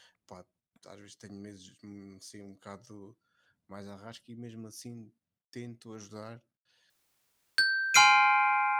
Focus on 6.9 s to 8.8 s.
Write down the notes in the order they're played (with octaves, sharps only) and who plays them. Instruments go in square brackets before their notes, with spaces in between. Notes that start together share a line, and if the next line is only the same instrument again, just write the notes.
[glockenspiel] G6
G#5 C6 F6 C7 D7 D#7